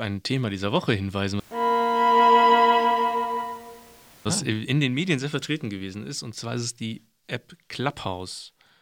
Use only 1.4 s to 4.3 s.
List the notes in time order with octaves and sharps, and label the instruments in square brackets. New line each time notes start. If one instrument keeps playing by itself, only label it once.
[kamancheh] A#3 B5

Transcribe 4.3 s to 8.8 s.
was ah. in den Medien sehr vertreten gewesen ist, und zwar ist es die App Clubhouse.